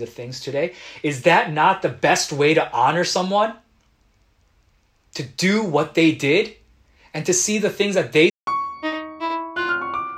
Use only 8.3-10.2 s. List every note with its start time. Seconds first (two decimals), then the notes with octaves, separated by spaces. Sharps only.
8.47 C#6
8.83 D#4
9.20 E4
9.56 F4 F#6
9.69 F6
9.81 C#6
9.94 D6